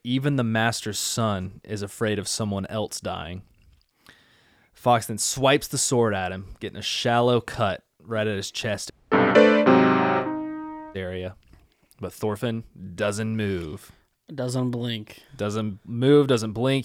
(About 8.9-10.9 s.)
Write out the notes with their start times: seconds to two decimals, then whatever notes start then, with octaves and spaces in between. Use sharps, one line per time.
9.12 B1 G2 C3 A4
9.35 A3 D4 A4 B4 C5 D5
9.66 G#2 C3 F#3 C4 D#4
10.26 D#4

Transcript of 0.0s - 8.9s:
Even the master's son is afraid of someone else dying. Fox then swipes the sword at him, getting a shallow cut right at his chest